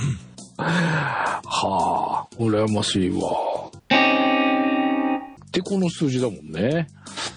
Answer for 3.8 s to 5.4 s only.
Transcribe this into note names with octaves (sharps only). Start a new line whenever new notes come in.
C4 C#4 D#4 G4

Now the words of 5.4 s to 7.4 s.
ってこの数字だもんね。